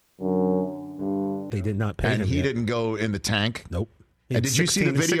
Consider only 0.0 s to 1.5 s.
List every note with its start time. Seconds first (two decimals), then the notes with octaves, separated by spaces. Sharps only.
0.20 F#2 D3
0.99 G2 D3